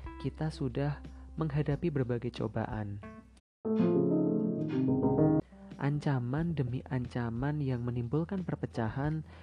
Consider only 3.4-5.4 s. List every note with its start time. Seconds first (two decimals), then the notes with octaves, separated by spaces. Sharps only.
3.65 A3
3.79 F3
3.95 C#3
4.11 D#4
4.27 A3
4.41 F3
4.57 D#3
4.72 C3
4.88 C#2
5.03 C#2
5.18 D#3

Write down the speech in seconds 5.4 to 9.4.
Ancaman demi ancaman yang menimbulkan perpecahan